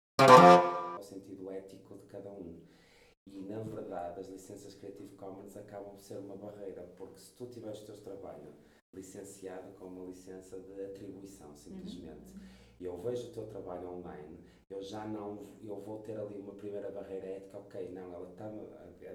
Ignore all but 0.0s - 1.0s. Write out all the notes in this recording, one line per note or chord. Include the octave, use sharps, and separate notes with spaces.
C3
B2
F2